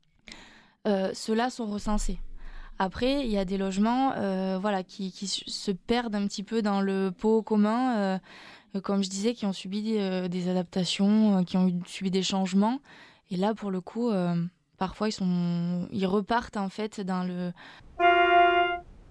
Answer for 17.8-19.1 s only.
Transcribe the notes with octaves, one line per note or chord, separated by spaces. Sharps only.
F4 F#4 F5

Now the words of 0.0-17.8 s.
ceux-là sont recensés. Après, il y a des logements, voilà, qui, se perdent un petit peu dans le pot commun, comme je disais, qui ont subi des, adaptations, qui ont subi des changements et là, pour le coup, euh, parfois ils sont, ils repartent en fait dans le